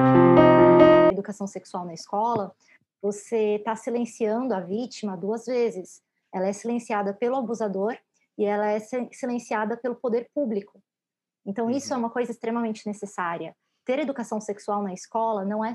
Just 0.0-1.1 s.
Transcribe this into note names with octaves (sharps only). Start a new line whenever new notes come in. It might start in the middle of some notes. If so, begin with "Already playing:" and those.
Already playing: C3 C4
F3
D#4
F3
D#4